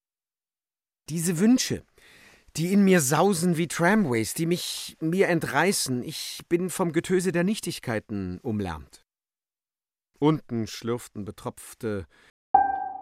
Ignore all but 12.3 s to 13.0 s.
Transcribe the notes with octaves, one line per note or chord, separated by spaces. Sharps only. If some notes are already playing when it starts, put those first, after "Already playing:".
G5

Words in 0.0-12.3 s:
Diese Wünsche, die in mir sausen wie Tramways, die mich mir entreißen. Ich bin vom Getöse der Nichtigkeiten umlärmt. Unten schlürften betropfte